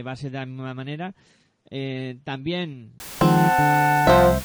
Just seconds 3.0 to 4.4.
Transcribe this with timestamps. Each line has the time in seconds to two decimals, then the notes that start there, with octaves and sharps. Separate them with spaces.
3.21 D#3 F3 G#3 C4 F#5 A5
3.58 D3
4.07 C2 F3 C5 E5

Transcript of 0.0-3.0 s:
va a ser de la misma manera. Eh, también